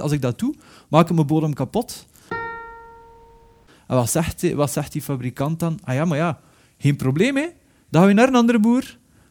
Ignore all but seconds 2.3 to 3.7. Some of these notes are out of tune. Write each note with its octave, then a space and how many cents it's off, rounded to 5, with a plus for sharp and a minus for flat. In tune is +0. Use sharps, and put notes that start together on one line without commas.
A#4 -20